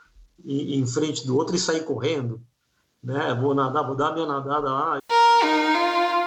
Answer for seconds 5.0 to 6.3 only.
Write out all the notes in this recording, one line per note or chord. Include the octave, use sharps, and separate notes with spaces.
A#4
D#4
F4